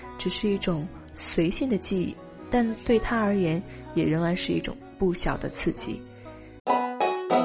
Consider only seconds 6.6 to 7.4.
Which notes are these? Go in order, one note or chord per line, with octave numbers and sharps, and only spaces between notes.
B3 G#5 B5
F#4 G#5
F3 B3 E4 F#4 E5